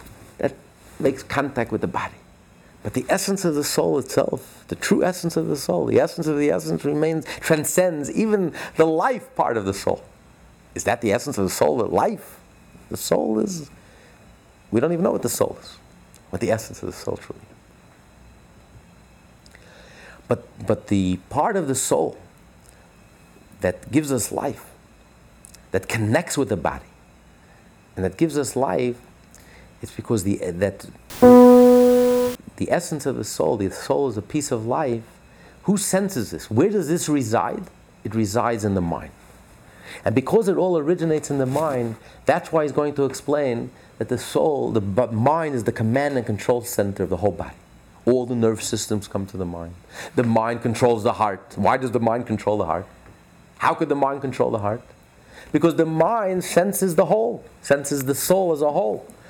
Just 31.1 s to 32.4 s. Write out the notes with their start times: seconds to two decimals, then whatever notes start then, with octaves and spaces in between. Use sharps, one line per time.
31.22 B3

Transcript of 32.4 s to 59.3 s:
the essence of the soul, the soul is a piece of life. Who senses this? Where does this reside? It resides in the mind. And because it all originates in the mind, that's why he's going to explain that the soul, the mind is the command and control center of the whole body. All the nerve systems come to the mind. The mind controls the heart. Why does the mind control the heart? How could the mind control the heart? Because the mind senses the whole, senses the soul as a whole.